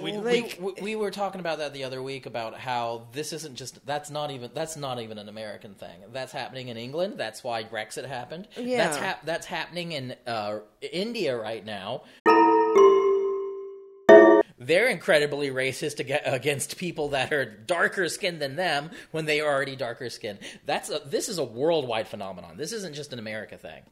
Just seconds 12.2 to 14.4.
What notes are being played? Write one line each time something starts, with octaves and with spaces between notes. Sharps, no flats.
E4 A4 A#5 B5
G4 C6
E4 F4 G#4 C#5 E5